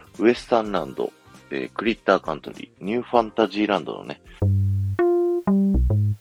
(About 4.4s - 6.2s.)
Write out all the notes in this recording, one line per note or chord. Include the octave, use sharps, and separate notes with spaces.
G2
F4
G3
B1
G#2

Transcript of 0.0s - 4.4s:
ウエスタンランド、えークリッターカントリー、ニューファンタジーランドのね、